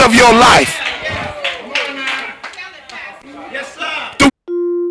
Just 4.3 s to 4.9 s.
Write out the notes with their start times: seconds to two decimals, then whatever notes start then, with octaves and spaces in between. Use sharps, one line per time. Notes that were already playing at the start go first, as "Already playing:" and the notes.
4.48 F4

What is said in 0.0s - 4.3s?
of your life. The